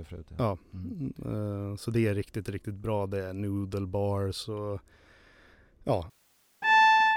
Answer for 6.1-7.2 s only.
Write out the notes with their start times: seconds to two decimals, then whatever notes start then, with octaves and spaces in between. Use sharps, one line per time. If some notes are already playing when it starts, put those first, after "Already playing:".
6.64 A5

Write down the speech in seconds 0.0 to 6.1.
förut. Ja, Mm. eh, så det är riktigt, riktigt bra. Det är noodle bars och ja,